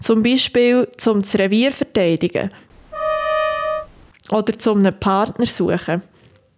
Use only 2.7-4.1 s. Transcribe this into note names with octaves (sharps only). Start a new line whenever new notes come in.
D5 D#5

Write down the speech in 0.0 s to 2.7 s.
Zum Beispiel zum Revier verteidigen